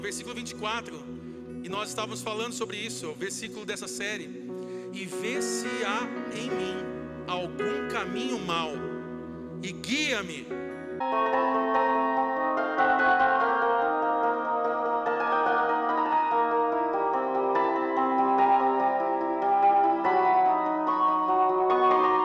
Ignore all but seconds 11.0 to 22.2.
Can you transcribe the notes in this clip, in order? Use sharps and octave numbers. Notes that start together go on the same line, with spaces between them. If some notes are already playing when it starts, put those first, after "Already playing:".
Already playing: C4 G#5 A#5
A3
A#5
C4 A5 B5
A3
C4 G#5 A#5
A3
C4
D#4
A3 F5 G5
C4 E5 F#5
A3 F#5 G#5
C4 F5 G5
A#3 F5 G5
A#3
D#4
A#3
A#3
D#4
A#3
A#3
A#3 A5
G#5
D#4
G5
A#3 F#5 G#5
D#4
D#4 B5
A#5
A5
D#4 G#5 A#5
A#3
A#3
E4
G3
C4
G3
E4 A5 B5
C4
C4
G3
G3 G#5 A#5
C4
G3
E4
E4
G3
G3
E4
F#3 A5 B5
F#3
D#4
D#4
D#4 B5 C#6
D#4
F#3
F#3
B3 C#6 D#6
D#4 C6 D6
A#5